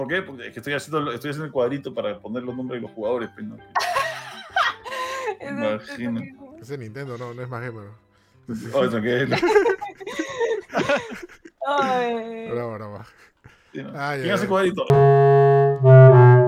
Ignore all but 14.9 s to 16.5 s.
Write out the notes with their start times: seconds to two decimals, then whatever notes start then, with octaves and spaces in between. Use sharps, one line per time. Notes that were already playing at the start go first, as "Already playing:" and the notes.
Already playing: C#3
15.80 C3
16.08 B2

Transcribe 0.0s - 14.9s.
¿Por qué? Porque es que estoy haciendo, estoy haciendo el cuadrito para poner los nombres de los jugadores. pues, ¿no? Imagino. Es de Nintendo, no, no es más gamer. Oh, eso que es. Ay. Bravo, bravo. Sí, ¿no? Ay, ¿Quién ay, hace ay. cuadrito?